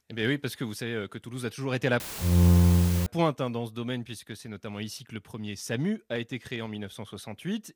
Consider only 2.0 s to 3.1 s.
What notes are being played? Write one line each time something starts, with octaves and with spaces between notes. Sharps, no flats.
F2